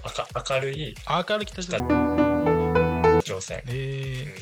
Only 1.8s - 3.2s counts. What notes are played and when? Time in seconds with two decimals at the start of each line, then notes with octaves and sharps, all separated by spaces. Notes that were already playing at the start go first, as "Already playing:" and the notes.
Already playing: E2 B2 B3
1.90 D4
2.18 D4
2.46 E2 E3 B3 A4
2.75 B4
3.04 A4